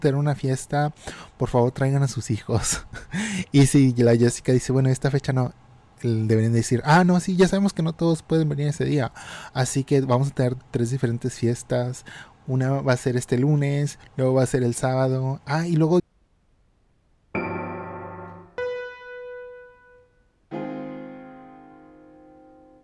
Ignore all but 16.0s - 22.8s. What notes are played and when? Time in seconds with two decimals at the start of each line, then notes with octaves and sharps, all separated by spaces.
17.34 B1 G2 F3 D7
18.58 B4
20.51 D#3 G#3 C4 F4 G#4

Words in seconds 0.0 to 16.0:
tener una fiesta, por favor traigan a sus hijos. y si la Jessica dice, bueno, esta fecha no, deberían decir, ah, no, sí, ya sabemos que no todos pueden venir ese día. Así que vamos a tener tres diferentes fiestas. Una va a ser este lunes, luego va a ser el sábado. Ah, y luego